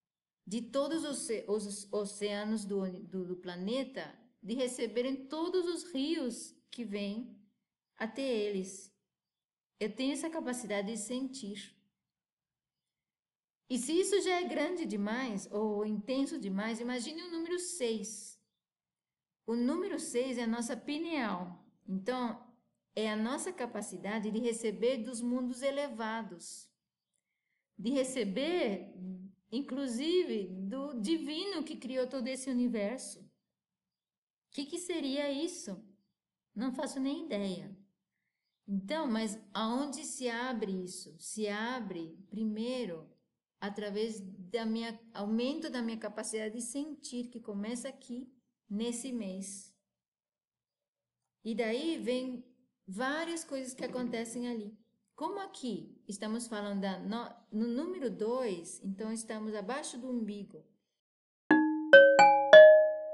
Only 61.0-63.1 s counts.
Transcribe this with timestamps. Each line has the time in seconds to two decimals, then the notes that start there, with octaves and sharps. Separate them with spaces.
61.51 D#4
61.93 C#5
62.19 G#5
62.53 D#5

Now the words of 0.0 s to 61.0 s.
De todos os, os oceanos do, do, do planeta, de receberem todos os rios que vêm até eles. Eu tenho essa capacidade de sentir. E se isso já é grande demais ou intenso demais, imagine o número 6. O número 6 é a nossa pineal. Então, é a nossa capacidade de receber dos mundos elevados, de receber, inclusive, do divino que criou todo esse universo que, que seria isso? Não faço nem ideia. Então, mas aonde se abre isso? Se abre primeiro através da minha aumento da minha capacidade de sentir que começa aqui nesse mês. E daí vem várias coisas que acontecem ali. Como aqui estamos falando da, no, no número 2, então estamos abaixo do umbigo.